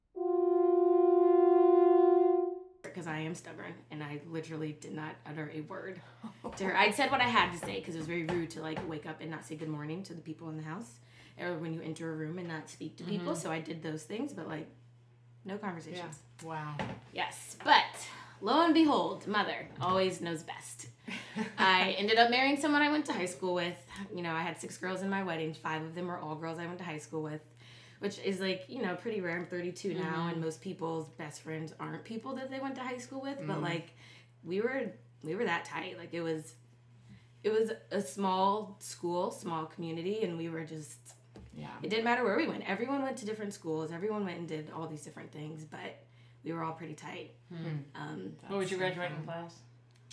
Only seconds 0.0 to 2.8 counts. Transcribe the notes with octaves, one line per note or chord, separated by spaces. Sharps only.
F4 F#4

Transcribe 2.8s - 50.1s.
because I am stubborn and I literally did not utter a word to her. I said what I had to say because it was very rude to like wake up and not say good morning to the people in the house or when you enter a room and not speak to people. Mm-hmm. So I did those things, but like no Yeah. conversations. Wow. Yes, but lo and behold, mother always knows best. I ended up marrying someone I went to high school with. You know, I had six girls in my wedding. Five of them were all girls I went to high school with, which is like, you know, pretty rare. I'm 32 now, mm-hmm. and most people's best friends aren't people that they went to high school with. But mm-hmm. like, we were we were that tight. Like it was, it was a small school, small community, and we were just Yeah. it didn't matter where we went. Everyone went to different schools. Everyone went and did all these different things, but we were all pretty tight. Um, What was your graduating class?